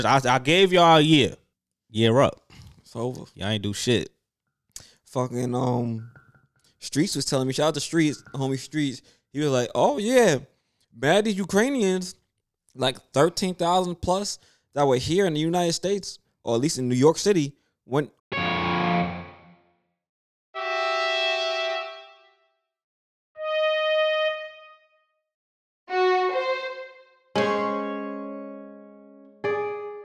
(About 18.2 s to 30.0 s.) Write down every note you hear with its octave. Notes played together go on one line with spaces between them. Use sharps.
F2 C#5
F#4 G4 E5
D#5
F#4
C5
G#3 C#4 C5 C#5
G#4 D5